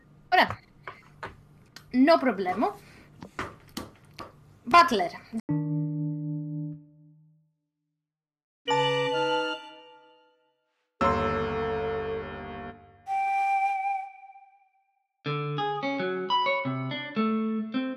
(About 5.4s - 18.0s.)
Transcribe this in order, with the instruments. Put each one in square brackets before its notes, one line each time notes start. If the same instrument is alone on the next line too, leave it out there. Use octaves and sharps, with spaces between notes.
[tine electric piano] D#3 D4
[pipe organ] C#3 A#5 D6 [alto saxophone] B4 [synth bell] A5 F#7
[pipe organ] D#4 F6
[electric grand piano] G1 E6 [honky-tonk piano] D#2 [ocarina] A4 [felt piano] C#5 A#5 C6
[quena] G5
[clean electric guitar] D3
G#4
C#4
F#3
B5
C#5
C3
D4
A3
C4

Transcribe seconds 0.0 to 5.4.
Ωραία. No problemo. Butler.